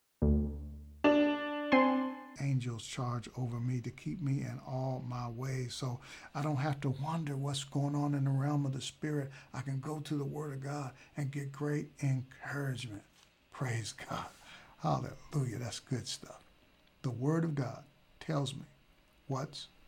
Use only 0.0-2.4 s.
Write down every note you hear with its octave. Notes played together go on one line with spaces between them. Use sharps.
D2
D4
C4 G#5 C6